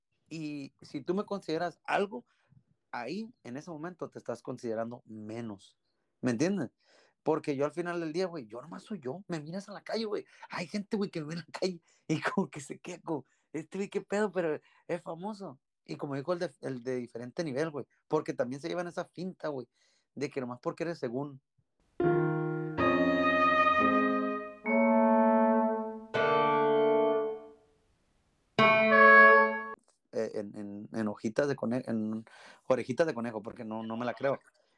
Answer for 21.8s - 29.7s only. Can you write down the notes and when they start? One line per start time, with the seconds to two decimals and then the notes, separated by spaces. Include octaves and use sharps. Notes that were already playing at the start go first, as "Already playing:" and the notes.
22.00 D#3 F4
22.78 F2 C#4 D#5
23.78 G#3 C4
24.66 A3 A#3 C#5
26.14 D3 A3 A#3
28.59 A3
28.92 C#5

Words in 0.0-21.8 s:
Y si tú me consideras algo, ahí, en ese momento, te estás considerando menos. ¿Me entiendes? Porque yo al final del día, güey, yo nomás soy yo. Me miras a la calle, güey. Hay gente, güey, que me ve en la calle y como que se queda como, este güey, qué pedo, pero es famoso. Y como dijo el de, el de diferente nivel, güey. Porque también se llevan esa finta, güey, de que nomás porque eres según